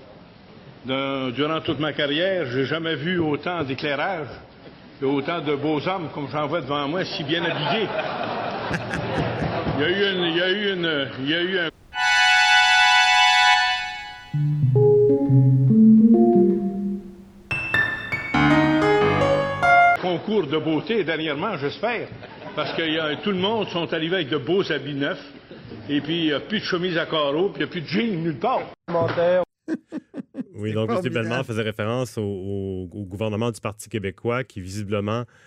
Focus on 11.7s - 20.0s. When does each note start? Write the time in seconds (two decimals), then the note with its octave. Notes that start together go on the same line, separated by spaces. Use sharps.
11.94 F#5 G#5 A5 B5 F#6
14.34 D3
14.63 B2
14.76 G#4
15.09 C#4
15.29 C3
15.70 A3
16.01 A#3
16.14 F4
16.35 G3
17.51 E7
17.74 A6
18.12 C#7
18.34 D2
18.50 D#4
18.82 G#4
19.01 G1
19.21 C#5
19.63 F5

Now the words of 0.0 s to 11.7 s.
Durant toute ma carrière, j'ai jamais vu autant d'éclairage et autant de beaux hommes comme j'en vois devant moi, si bien habillés. Il y a eu, une- il y a eu une- il y a eu un